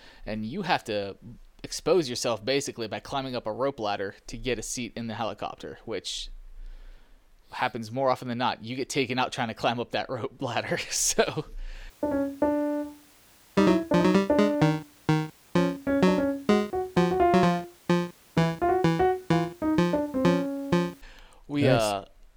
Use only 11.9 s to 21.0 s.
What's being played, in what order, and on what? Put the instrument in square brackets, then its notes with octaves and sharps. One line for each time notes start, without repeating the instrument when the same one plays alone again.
[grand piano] D4
C#4
D4
[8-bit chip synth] G3 [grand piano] D#4
[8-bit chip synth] F#3 [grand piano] E4
[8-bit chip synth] F3 [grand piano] D4
[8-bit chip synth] F#3 [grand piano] D#4
[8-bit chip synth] G3
[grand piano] D4
[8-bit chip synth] G#3
D#3
D#3
[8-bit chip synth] F3 [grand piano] C#4
[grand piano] C#4
[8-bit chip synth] F#3 [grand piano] D4
[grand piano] C#4
[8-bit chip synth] G#3 [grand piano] F#4
[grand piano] F#4
[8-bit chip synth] F3 [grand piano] F#4
[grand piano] F#4
F4
[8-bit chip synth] F#3
F3
F3
[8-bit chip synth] E3 [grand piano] E4
[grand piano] F4
F#4
[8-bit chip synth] E3
[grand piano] F#4
[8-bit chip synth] E3 [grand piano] F4
[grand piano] D#4
[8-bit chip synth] F3
[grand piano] D4
C4
[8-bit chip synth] F3 [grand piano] C#4
[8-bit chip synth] F3